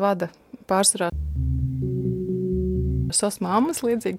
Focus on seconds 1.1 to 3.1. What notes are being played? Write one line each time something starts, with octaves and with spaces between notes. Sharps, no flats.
D2
C3
C3
F#3
F#3
F#3
D2
C3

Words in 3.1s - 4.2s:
sos mammas, līdzīgi